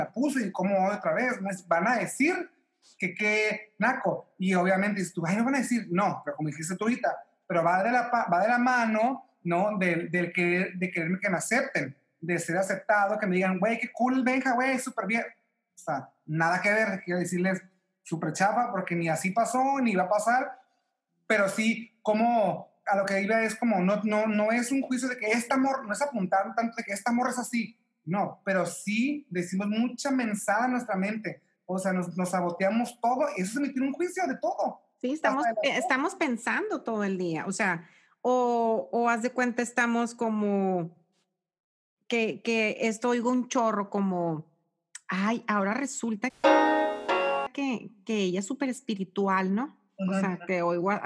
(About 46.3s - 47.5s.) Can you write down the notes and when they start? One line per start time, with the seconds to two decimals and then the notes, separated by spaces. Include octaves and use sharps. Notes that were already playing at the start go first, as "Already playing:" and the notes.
46.44 B2 G#3 C#4 D#4
47.09 C#3 F#3 A#3 C#4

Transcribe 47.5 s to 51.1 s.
que, que ella es súper espiritual, ¿no? O sea, que oigo,